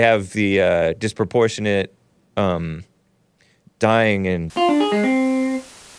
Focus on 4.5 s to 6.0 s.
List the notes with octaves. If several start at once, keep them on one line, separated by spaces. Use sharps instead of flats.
F4
D4
G#4
G#3
C4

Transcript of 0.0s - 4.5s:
have the uh, disproportionate um, dying in